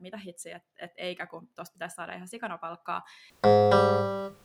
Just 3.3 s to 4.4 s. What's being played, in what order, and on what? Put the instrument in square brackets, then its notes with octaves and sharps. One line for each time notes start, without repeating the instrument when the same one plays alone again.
[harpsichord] G#2
G3